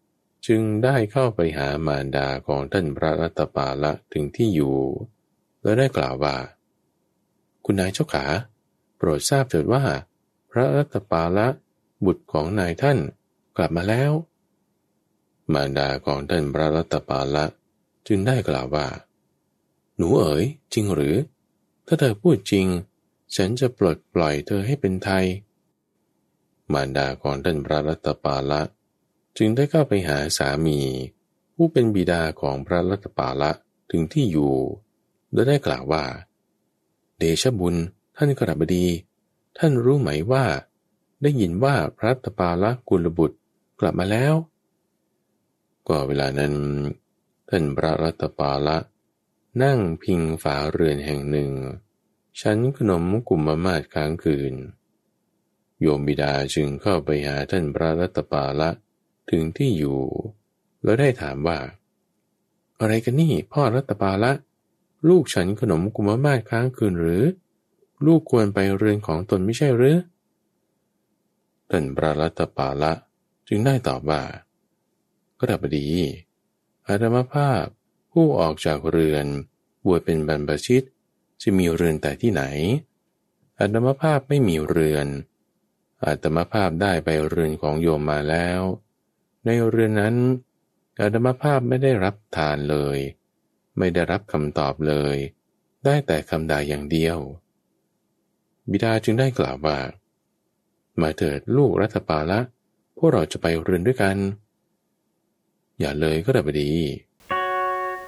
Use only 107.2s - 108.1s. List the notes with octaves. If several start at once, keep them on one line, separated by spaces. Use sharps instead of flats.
F#4 C#5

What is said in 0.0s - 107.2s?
จึงได้เข้าไปหามารดาของท่านพระรัตปาละถึงที่อยู่แล้วได้กล่าวว่าคุณนายเจ้าขาโปรดทราบเถิดว่าพระรัตปาละบุตรของนายท่านกลับมาแล้วมารดาของท่านพระรัตปาละจึงได้กล่าวว่าหนูเอ๋ยจริงหรือถ้าเธอพูดจริงฉันจะปลดปล่อยเธอให้เป็นไทยมารดาของท่านพระรัตปาละจึงได้เข้าไปหาสามีผู้เป็นบิดาของพระรัตปาละถึงที่อยู่โดยได้กล่าวว่าเดชบุญท่านกระบดีท่านรู้ไหมว่าได้ยินว่าพระรัตปาละกุลบุตรกลับมาแล้วก็เวลานั้นท่านพระรัตปาละนั่งพิงฝาเรือนแห่งหนึ่งชั้นขนมกุมมามาดค้างคืนโยมบิดาจึงเข้าไปหาท่านพระรัตปาละถึงที่อยู่แล้วได้ถามว่าอะไรกันนี่พ่อรัตปาละลูกฉันขนมกุมมาศค้างคืนหรือลูกควรไปเรือนของตนไม่ใช่หรือท่านพระรัตปาละจึงได้ตอบว่าก็ดับดีอาตมภาพผู้ออกจากเรือนบวชเป็นบรรพชิตจะมีเรือนแต่ที่ไหนอาตมภาพไม่มีเรือนอาตมภาพได้ไปเรือนของโยมมาแล้วในเรือนนั้นอาตมาภาพไม่ได้รับทานเลยไม่ได้รับคำตอบเลยได้แต่คำด่าอย่างเดียวบิดาจึงได้กล่าวว่ามาเถิดลูกรัฐปาละพวกเราจะไปเรือนด้วยกันอย่าเลยก็ได้บดี